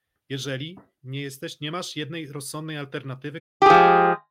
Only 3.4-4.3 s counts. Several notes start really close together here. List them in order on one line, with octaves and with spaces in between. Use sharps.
G4 G#4 F3 G#3